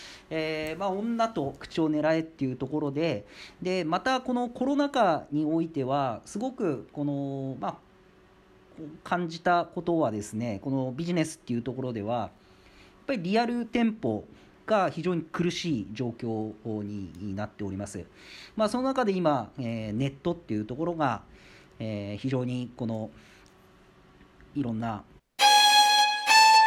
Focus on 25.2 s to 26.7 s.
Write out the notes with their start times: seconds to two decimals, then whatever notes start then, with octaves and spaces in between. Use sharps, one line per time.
25.39 G#5
26.27 A5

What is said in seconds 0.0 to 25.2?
えー、まあ女と口を狙えっていうところで、で、またこのコロナ禍においては、すごくこの、まあ、感じたことはですね、このビジネスっていうところでは、やっぱりリアル店舗が非常に苦しい状況になっております。まあその中で今、えー、ネットっていうところが、えー、非常にこのいろんな